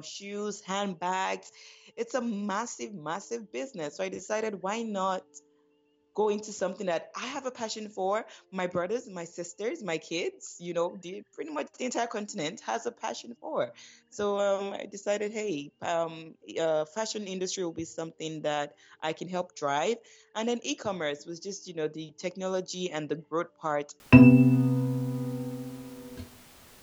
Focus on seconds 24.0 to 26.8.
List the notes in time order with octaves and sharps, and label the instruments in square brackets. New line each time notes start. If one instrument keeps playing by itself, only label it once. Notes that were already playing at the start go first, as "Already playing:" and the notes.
[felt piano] C3 B3 E7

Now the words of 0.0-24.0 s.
shoes, handbags. It's a massive, massive business. So I decided why not go into something that I have a passion for. My brothers, my sisters, my kids, you know, the, pretty much the entire continent has a passion for. So um, I decided, hey, um, uh, fashion industry will be something that I can help drive. And then e-commerce was just, you know, the technology and the growth part